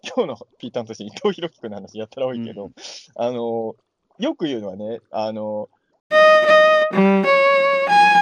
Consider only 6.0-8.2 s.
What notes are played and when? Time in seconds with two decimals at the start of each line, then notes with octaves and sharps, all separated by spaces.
6.12 D#5
6.46 D#5
6.93 G3
7.26 C#5
7.89 G#5